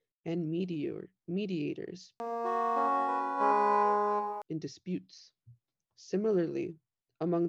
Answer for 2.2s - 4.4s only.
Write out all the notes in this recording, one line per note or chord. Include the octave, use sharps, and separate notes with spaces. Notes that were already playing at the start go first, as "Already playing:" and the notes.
Already playing: A#3
F#4
C#4
B4
G#3